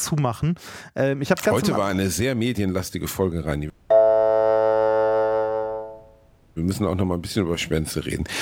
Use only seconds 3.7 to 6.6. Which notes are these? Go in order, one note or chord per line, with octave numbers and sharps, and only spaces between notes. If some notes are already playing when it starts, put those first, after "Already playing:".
A2 E5